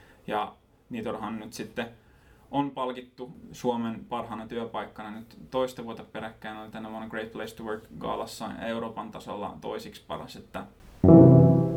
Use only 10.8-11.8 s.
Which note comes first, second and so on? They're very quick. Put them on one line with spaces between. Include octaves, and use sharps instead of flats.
F#2 E3 C3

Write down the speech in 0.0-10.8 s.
Ja Nitorhan nyt sitten on palkittu Suomen parhaana työpaikkana nyt toista vuotta peräkkäin. Oli tänä vuonna Great Place to Work Gaalassa Euroopan tasolla toisiksi paras, että